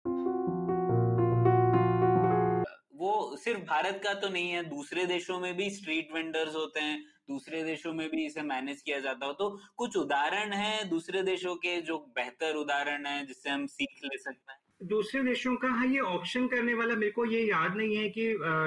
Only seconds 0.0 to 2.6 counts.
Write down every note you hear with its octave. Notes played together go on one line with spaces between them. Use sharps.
C4 F4
F#4
F3
F#4
A#2 A#4
F4
A#2
F#4
F3 F4
F#4
F3
F#4
G#4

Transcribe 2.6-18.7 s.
वो सिर्फ़ भारत का तो नहीं है दूसरे देशों में भी स्ट्रीट वेंडर्स होते हैं दूसरे देशों में भी इसे मैनेज किया जाता हो तो कुछ उदाहरण है दूसरे देशों के जो बेहतर उदाहरण है जिससे हम सीख ले सकते हैं? दूसरे देशों का हाँ ये ऑप्शन करने वाला मेरे को ये याद नहीं है कि